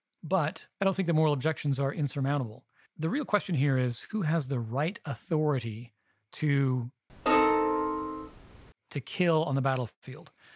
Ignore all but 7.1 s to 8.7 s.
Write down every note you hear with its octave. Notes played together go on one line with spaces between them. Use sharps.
C4 D#4 A4 A#4 C5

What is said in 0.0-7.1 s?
but I don't think the moral objections are insurmountable the real question here is who has the right authority to